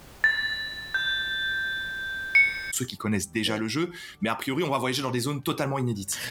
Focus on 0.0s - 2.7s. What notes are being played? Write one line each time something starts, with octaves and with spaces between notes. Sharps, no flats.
A6
G6
C#7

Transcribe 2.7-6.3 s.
ceux qui connaissent déjà le jeu, mais a priori, on va voyager dans des zones totalement inédites.